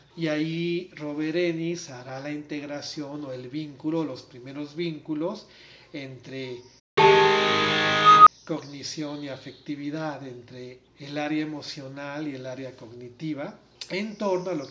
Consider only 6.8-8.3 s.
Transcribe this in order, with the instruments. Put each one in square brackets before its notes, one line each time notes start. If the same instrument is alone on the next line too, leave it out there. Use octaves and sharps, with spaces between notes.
[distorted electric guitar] D#3 G#3 [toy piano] G4 A5
[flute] D#6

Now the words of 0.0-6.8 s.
Y ahí Robert Ennis hará la integración o el vínculo, los primeros vínculos entre